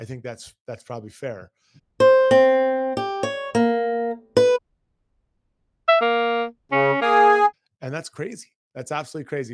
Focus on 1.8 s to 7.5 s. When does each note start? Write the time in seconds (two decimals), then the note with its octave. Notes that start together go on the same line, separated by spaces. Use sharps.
2.00 C5
2.31 C4
2.97 G4
3.23 C#5
3.55 A#3
4.37 B4
5.88 E5
6.01 A#3
6.72 C#3 C#4
7.02 A#3 G#4 G#5